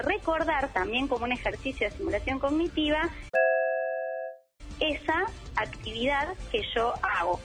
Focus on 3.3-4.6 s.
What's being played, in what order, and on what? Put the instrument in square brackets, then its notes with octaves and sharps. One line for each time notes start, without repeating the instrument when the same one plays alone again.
[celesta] C5 E5 F#5 G#6 E7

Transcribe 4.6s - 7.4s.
esa actividad que yo hago.